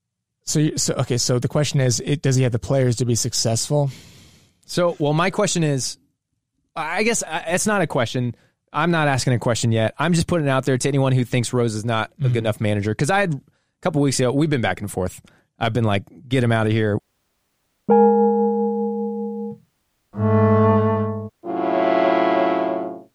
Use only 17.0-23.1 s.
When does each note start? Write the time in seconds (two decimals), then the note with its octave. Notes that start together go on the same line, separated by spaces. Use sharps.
17.89 G#3 A#4 G#5
20.17 G#2 A3
21.46 A2 C3 F#3 C#4 E4 F4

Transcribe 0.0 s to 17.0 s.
so, so okay. So the question is, it, does he have the players to be successful? so, well, my question is I guess uh, it's not a question. I'm not asking a question yet. I'm just putting it out there to anyone who thinks Rose is not a good enough manager. Because I had a couple weeks ago, we've been back and forth. I've been like, get him out of here.